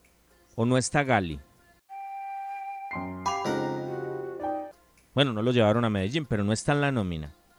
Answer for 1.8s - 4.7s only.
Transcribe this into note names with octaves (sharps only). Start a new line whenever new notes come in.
G5
F#2 C6 C7
G4 F5 G#5 B5 D6 F7
F2 C#3 G#3 D#4 A#4 F#5 A#5
F#4
D#4 D5 G5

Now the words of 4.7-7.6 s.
Bueno, no lo llevaron a Medellín, pero no está en la nómina.